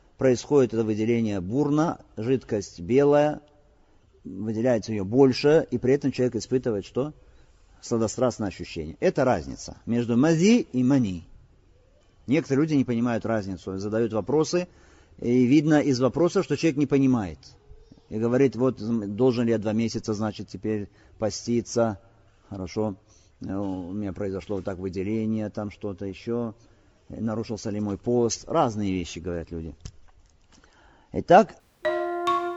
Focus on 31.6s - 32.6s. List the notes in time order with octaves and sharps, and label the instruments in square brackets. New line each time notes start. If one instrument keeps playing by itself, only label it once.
[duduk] F4 [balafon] D#5
[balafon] C#6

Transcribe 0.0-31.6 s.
происходит это выделение бурно, жидкость белая, выделяется ее больше, и при этом человек испытывает что? Сладострастное ощущение. Это разница между мази и мани. Некоторые люди не понимают разницу, задают вопросы, и видно из вопроса, что человек не понимает. И говорит, вот должен ли я два месяца, значит, теперь поститься, хорошо. Э, у меня произошло вот так выделение, там что-то еще, нарушился ли мой пост, разные вещи, говорят люди. Итак,